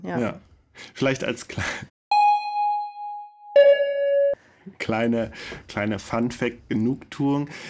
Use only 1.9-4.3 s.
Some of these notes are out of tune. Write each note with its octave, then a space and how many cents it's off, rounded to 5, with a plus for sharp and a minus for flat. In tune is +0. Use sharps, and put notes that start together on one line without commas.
G#5 -5
C#5 +25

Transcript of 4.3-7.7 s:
kleine, kleine Fun-Fact-Genugtuung